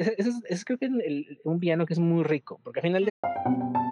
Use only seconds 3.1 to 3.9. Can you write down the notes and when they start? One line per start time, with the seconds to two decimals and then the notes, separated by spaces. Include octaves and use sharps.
3.24 F5
3.36 G5
3.45 B2 G3 C4 F#5
3.61 G5
3.75 A5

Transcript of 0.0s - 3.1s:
es, es, creo que el, un piano que es muy rico, porque al final de